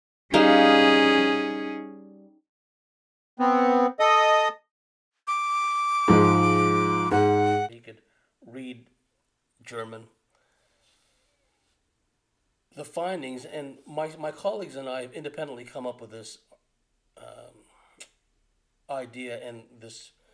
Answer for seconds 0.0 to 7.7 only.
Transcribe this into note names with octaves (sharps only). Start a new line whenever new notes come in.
G3 C#4 D#4 G#4 F5
B3 C4
A4 D#5 D#6
D6
G#2 F3 G#3
G#2 F#5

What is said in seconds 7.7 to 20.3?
he could read German. The findings, and my, my colleagues and I have independently come up with this um, idea and this